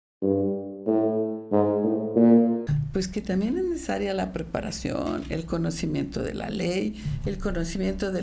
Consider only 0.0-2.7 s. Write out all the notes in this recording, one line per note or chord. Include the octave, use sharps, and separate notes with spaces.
G2
A2
G#2
A2
A#2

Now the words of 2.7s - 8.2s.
pues que también es necesaria la preparación, el conocimiento de la ley, el conocimiento de